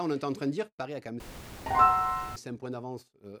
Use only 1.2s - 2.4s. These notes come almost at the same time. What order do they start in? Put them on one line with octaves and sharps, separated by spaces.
A#5 F#5 C6 E6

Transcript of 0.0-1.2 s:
on est en train de dire Paris a quand même